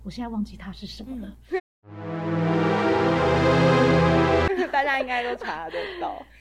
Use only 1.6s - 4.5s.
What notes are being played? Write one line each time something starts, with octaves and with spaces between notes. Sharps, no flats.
G#2 E3
G4 A#4
E2 C3 E3 G#4 C5
E2 E3 E4 G4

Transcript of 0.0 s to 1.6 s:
我现在忘记它是什么了。